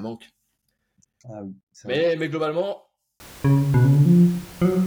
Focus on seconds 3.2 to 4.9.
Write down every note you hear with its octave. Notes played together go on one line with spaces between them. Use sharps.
C#3
B2
C#3
D3
F3
F3
F#3